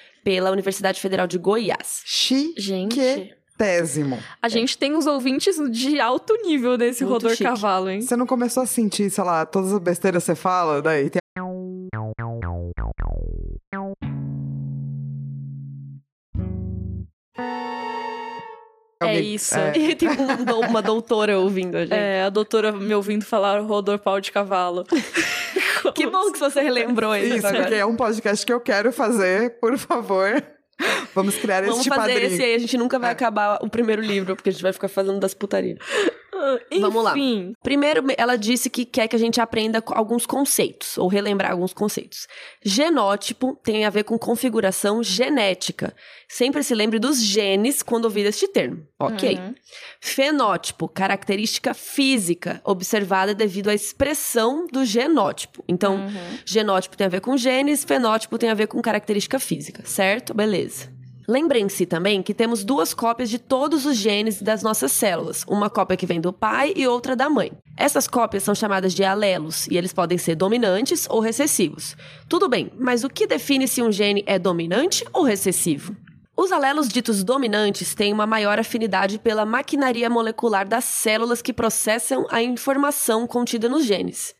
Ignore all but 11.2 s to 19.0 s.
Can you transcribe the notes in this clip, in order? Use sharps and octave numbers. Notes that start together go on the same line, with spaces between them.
F#3
A2
A#2
F2
A1
E1
G3
C#3 A3 C#4
D#2 G#2 F#3
B3 A4 A#4 C#5 A#5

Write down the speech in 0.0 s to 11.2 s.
pela Universidade Federal de Goiás. Gente, Chiquetésimo. a gente tem uns ouvintes de alto nível nesse Muito Rodor chique. Cavalo, hein? Você não começou a sentir, sei lá, todas as besteiras que você fala, daí tem